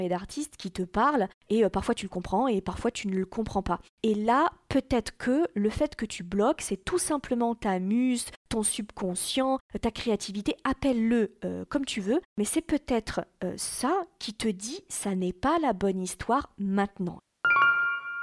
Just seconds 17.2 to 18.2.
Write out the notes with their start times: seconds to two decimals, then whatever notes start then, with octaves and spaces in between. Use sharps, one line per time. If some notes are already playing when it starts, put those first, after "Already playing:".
17.45 F6
17.50 D7
17.56 C#6
17.62 F6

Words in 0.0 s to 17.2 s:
et d'artiste qui te parle. Et euh, parfois tu le comprends et parfois tu ne le comprends pas. Et là, peut-être que le fait que tu bloques, c'est tout simplement ta muse, ton subconscient, ta créativité, appelle-le euh, comme tu veux, mais c'est peut-être euh, ça qui te dit ça n'est pas la bonne histoire maintenant.